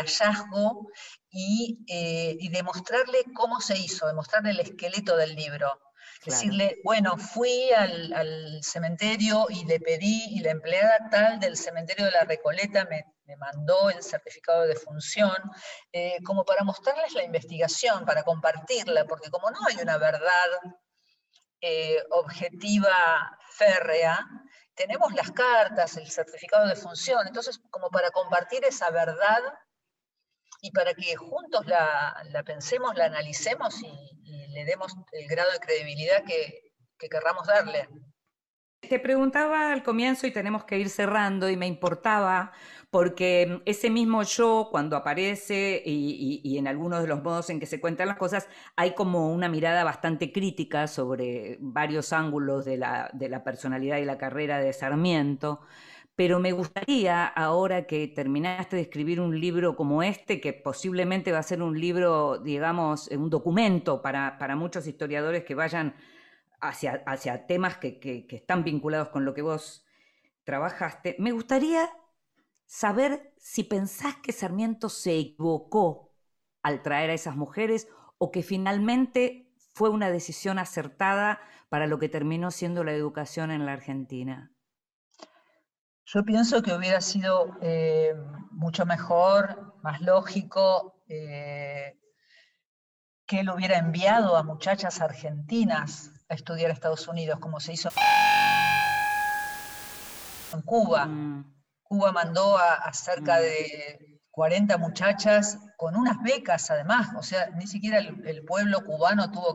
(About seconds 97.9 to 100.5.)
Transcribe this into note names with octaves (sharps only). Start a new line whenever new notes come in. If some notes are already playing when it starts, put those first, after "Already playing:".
G5 G#5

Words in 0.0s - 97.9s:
hallazgo y, eh, y demostrarle cómo se hizo, demostrarle el esqueleto del libro. Decirle, bueno, fui al, cementerio y le pedí, y la empleada tal del cementerio de la Recoleta me, mandó el certificado de defunción, eh, como para mostrarles la investigación, para compartirla, porque como no hay una verdad eh, objetiva férrea, tenemos las cartas, el certificado de defunción, entonces como para compartir esa verdad y para que juntos la, pensemos, la analicemos y, le demos el grado de credibilidad que, querramos darle. Te preguntaba al comienzo y tenemos que ir cerrando y me importaba porque ese mismo yo cuando aparece y, en algunos de los modos en que se cuentan las cosas hay como una mirada bastante crítica sobre varios ángulos de la, de la personalidad y la carrera de Sarmiento pero me gustaría, ahora que terminaste de escribir un libro como este, que posiblemente va a ser un libro, digamos, un documento para, muchos historiadores que vayan hacia, hacia temas que, que, están vinculados con lo que vos trabajaste, me gustaría saber si pensás que Sarmiento se equivocó al traer a esas mujeres o que finalmente fue una decisión acertada para lo que terminó siendo la educación en la Argentina. Yo pienso que hubiera sido eh, mucho mejor, más lógico, eh, que él hubiera enviado a muchachas argentinas a estudiar a Estados Unidos, como se hizo